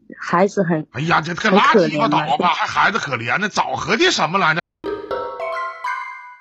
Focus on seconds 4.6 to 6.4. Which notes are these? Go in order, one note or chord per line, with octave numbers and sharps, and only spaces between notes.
D#4 G4 G#4
G4 B4 C5 A#5 C#6 E6
E5 C6 C#7
C6 E6 F6 B6
B5 C6 D6 F#6 G6 C7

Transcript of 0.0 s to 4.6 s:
孩子很……哎呀，这个拉鸡巴倒吧，还孩子可怜呢？早合计什么来着？